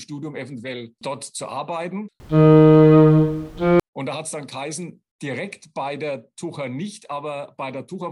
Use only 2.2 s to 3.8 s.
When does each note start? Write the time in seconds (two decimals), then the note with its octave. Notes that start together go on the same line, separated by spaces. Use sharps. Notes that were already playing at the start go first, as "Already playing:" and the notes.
2.32 D#3
3.60 F3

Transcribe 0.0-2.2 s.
Studium eventuell dort zu arbeiten.